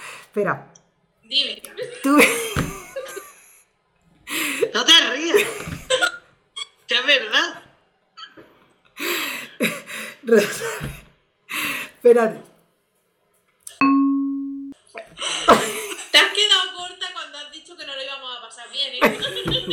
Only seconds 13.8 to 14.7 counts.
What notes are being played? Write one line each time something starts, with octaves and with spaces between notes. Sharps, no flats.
C#4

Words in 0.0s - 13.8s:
espera, Dime. tú, No te rías. Que es verdad. Rosario, espérate,